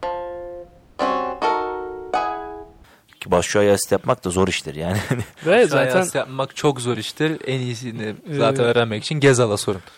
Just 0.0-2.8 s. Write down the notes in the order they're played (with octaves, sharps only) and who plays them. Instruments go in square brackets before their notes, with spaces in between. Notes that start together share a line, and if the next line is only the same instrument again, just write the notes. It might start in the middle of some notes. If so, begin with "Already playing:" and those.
[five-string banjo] F3
G3 C4 C#4 F#4
D#4 F#4 A4 A#4
E4 G#4 F#5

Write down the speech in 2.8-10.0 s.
Ki Başşuay'a asist yapmak da zor iştir yani. Ve Zaten yapmak çok zor iştir. En iyisini Ee, zaten öğrenmek için Gezal'a sorun.